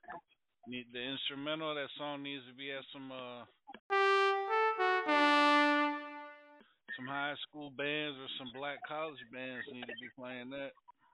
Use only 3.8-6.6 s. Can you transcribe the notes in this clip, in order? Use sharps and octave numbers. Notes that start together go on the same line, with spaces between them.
G4
A4
F#4
D4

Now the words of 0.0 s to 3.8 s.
the instrumental of that song needs to be at some uh